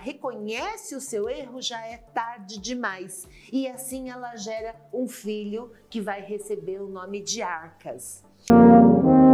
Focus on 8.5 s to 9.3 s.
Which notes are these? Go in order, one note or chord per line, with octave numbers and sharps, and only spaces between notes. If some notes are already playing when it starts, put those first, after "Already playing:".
Already playing: F2 C#3 G3 A#3
D#2 D#3 C4